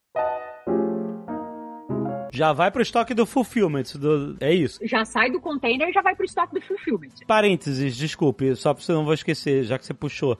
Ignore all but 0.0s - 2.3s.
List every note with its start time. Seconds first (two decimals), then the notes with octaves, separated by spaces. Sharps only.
0.15 B4 D#5 F#5 A5
0.67 F3 A3 C#4 G4 G#4
1.28 A#3 D#4
1.89 C3 G#3 E4
2.05 C#5 F5